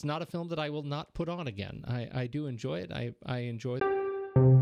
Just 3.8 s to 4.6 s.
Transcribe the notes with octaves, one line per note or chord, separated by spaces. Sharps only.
G4
C3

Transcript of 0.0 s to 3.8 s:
not a film that I will not put on again. I, I do enjoy it. I, I enjoy